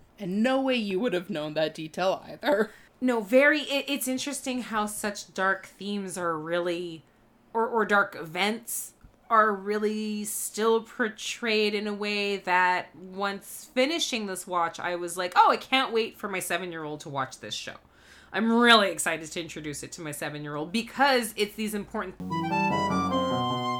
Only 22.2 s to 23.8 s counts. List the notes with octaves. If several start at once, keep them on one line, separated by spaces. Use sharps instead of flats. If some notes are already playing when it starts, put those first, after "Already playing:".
Already playing: F#2
E3 B5
G5
G3 A5
F#1 B5
F#2 D6
C4 C6
B2
B2